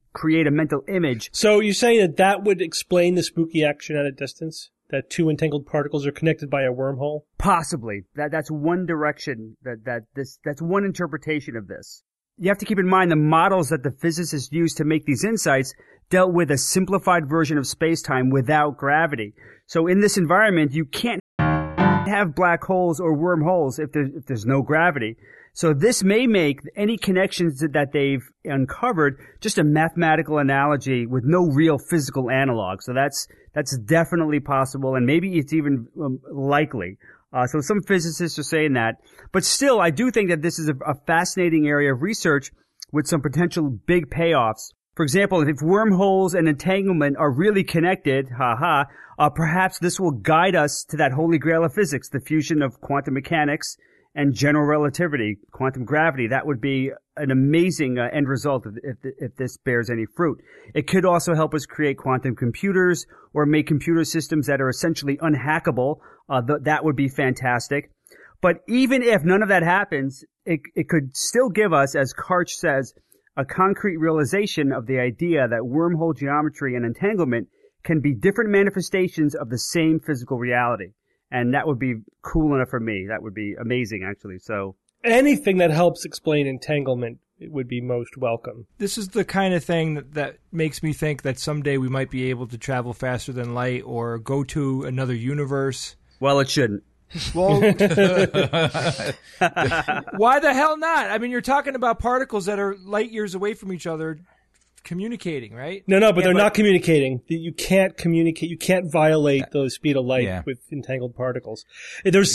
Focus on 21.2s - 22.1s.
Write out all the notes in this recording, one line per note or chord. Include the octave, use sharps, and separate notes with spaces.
D#2 D#3
G2 D3 F3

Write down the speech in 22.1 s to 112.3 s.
have black holes or wormholes if, there, if there's no gravity. So this may make any connections that- they've uncovered just a mathematical analogy with no real physical analog. So that's that's definitely possible, and maybe it's even um, likely. Uh, so some physicists are saying that, but still, I do think that this is a, a fascinating area of research with some potential big payoffs. For example, if wormholes and entanglement are really connected, haha, uh, perhaps this will guide us to that holy grail of physics, the fusion of quantum mechanics and general relativity, quantum gravity. That would be an amazing uh, end result if, if, if this bears any fruit. It could also help us create quantum computers or make computer systems that are essentially unhackable. Uh, th- that would be fantastic. But even if none of that happens, it, it could still give us, as Karch says, a concrete realization of the idea that wormhole geometry and entanglement can be different manifestations of the same physical reality. And that would be cool enough for me. That would be amazing, actually. So, Anything that helps explain entanglement would be most welcome. This is the kind of thing that, that makes me think that someday we might be able to travel faster than light or go to another universe. well, it shouldn't. Well, why the hell not? I mean, you're talking about particles that are light years away from each other communicating, right? No, no, but Yeah, they're but- not communicating. You can't communicate. You can't violate the speed of light Yeah. with entangled particles. There's